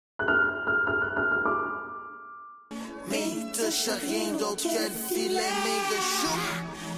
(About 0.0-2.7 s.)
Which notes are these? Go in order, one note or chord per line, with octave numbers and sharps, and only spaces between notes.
F#6
F6
F6
F6
F#6
F6
F6
D6